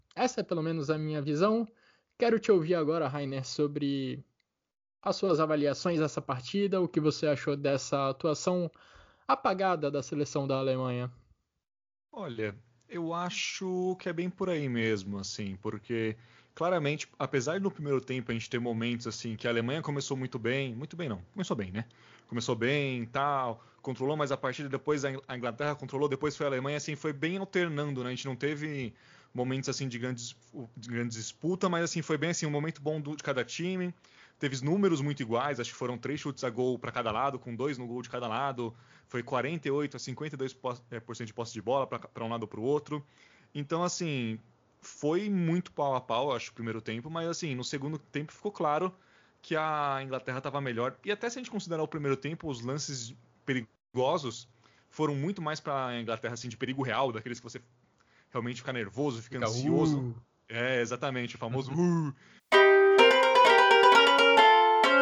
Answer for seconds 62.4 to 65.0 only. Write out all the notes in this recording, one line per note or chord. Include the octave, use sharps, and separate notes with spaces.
D#4 G4 B4
C4 A#4
B4
A#4
B4
D#4 G4 A#4
B4
A#4
B4
C#4 A#4
B4
A#4
F4 A4
C#4 C5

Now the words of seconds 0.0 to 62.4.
Essa é pelo menos a minha visão. Quero te ouvir agora, Rainer, sobre as suas avaliações dessa partida, o que você achou dessa atuação apagada da seleção da Alemanha. Olha, eu acho que é bem por aí mesmo, assim, porque claramente, apesar do primeiro tempo a gente ter momentos assim que a Alemanha começou muito bem, muito bem não, começou bem, né? Começou bem, tal, controlou mais a partida, depois a Inglaterra controlou, depois foi a Alemanha, assim, foi bem alternando, né? A gente não teve momentos assim de grandes de grande disputa, mas assim foi bem assim um momento bom do, de cada time. Teve números muito iguais, acho que foram três chutes a gol para cada lado, com dois no gol de cada lado. Foi 48 a 52% é, de posse de bola para um lado para o outro. Então, assim, foi muito pau a pau, acho, o primeiro tempo, mas assim, no segundo tempo ficou claro que a Inglaterra estava melhor. E até se a gente considerar o primeiro tempo, os lances perigosos foram muito mais para a Inglaterra, assim, de perigo real, daqueles que você realmente fica nervoso, fica, fica ansioso. Uh. É, exatamente, o famoso uh.